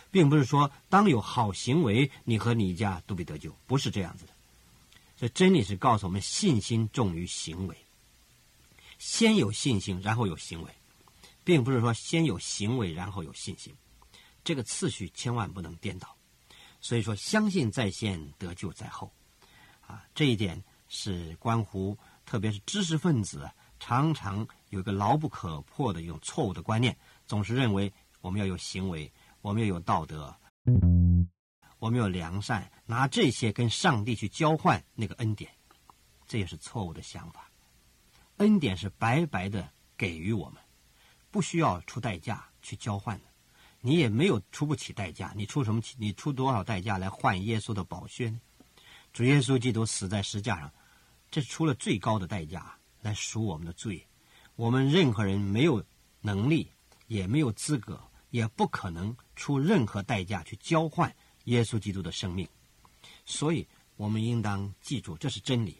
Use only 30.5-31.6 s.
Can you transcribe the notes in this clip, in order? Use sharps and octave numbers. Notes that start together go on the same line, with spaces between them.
B2
F#2
F2